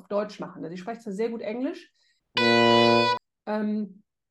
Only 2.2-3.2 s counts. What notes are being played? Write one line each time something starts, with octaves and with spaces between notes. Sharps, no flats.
A#2 B4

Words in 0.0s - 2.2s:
auf Deutsch machen. Also ich spreche zwar sehr gut Englisch,